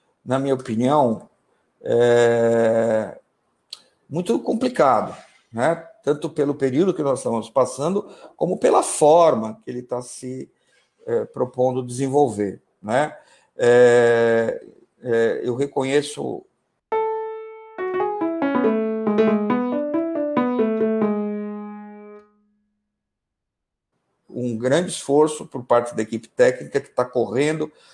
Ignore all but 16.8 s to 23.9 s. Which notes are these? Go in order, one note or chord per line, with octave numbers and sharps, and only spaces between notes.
A4
F#4
F#4
G#4
E4
C#4
B3
A3
G#3
A3
G#3
B3
D4
E4
D4
B3
A3
A3
G#3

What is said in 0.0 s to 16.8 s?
na minha opinião, é, muito complicado, né? tanto pelo período que nós estamos passando, como pela forma que ele está se é, propondo desenvolver. Né? É, é, eu reconheço